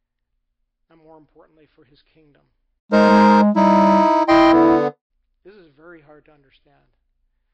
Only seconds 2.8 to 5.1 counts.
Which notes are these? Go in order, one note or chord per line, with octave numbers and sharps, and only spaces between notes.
G#3 D#4 A#4 C5
G#3
G3 D#4 E4
E4 D#5 G5 C6
D3 B3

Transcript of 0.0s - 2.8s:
and more importantly, for his kingdom.